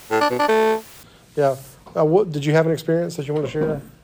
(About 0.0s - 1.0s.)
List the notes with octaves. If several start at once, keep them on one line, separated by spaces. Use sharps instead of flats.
A2
D4
B2
D4
A3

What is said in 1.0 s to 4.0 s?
yeah, uh, what did you have an experience that you want to share?